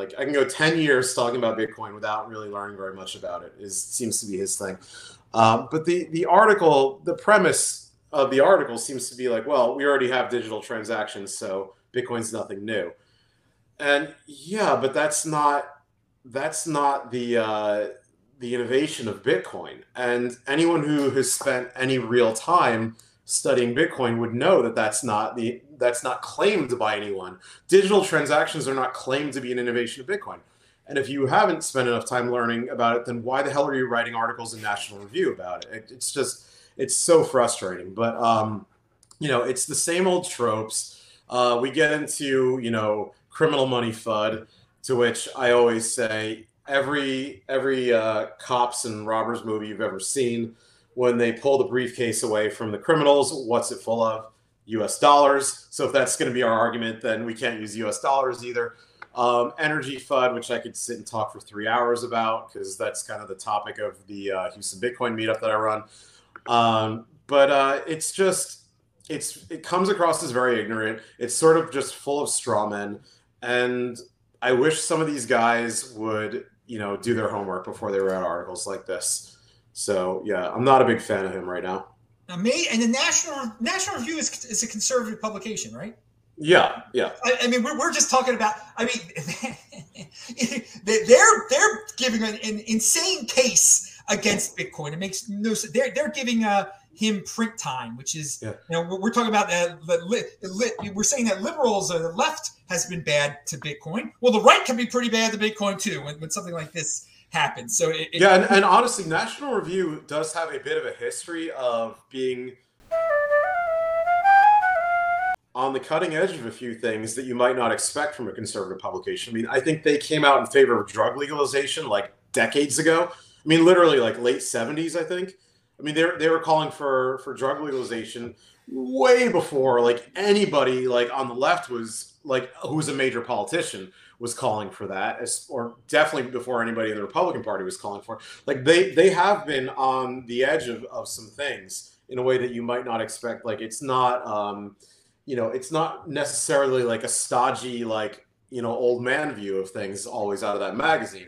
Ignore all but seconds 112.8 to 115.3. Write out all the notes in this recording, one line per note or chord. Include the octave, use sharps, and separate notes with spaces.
E5
D5
D5
F#5
F5
E5
F5
G5
G#5
F#5
E5
F5
F#5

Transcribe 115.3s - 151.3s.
on the cutting edge of a few things that you might not expect from a conservative publication. I mean, I think they came out in favor of drug legalization like decades ago. I mean, literally like late 70s, I think. I mean, they they were calling for for drug legalization way before like anybody like on the left was like who was a major politician was calling for that or definitely before anybody in the republican party was calling for like they they have been on the edge of, of some things in a way that you might not expect like it's not um you know, it's not necessarily like a stodgy, like, you know, old man view of things always out of that magazine.